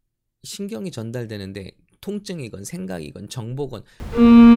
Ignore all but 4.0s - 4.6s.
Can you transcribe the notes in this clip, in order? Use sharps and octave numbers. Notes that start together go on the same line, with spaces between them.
A#3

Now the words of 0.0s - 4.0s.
신경이 전달되는데 통증이건 생각이건 정보건